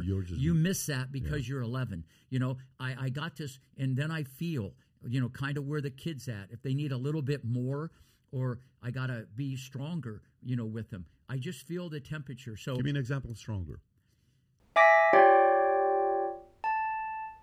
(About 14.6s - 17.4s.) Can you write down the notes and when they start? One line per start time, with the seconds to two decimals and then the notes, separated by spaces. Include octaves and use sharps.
14.76 E5 G#5 D6 A#6 B6 D7
15.13 F4 G4 C#5 D5 G5 D6
16.64 A5